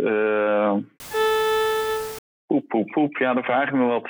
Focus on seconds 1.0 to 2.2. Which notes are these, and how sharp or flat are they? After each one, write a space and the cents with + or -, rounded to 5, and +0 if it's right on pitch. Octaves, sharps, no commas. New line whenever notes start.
A4 -10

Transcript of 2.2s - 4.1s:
poep, poep, poep. Ja, dan vraag ik me wat.